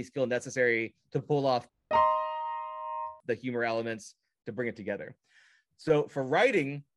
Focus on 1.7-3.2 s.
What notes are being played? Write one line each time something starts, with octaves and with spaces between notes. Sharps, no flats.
D#5 A#5 C6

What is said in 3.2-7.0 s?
the humor elements to bring it together. So for writing,